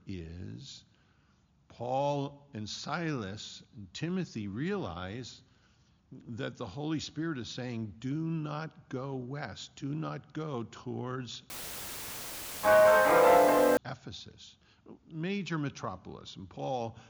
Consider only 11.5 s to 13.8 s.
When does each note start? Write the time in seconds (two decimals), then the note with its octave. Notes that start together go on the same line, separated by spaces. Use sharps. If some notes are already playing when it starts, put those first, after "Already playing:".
12.63 G#2 G#3 D#4 F#4
12.85 A4 C5
13.05 D3 E3 F3 G3
13.23 E5 F5 A5
13.47 B2 C5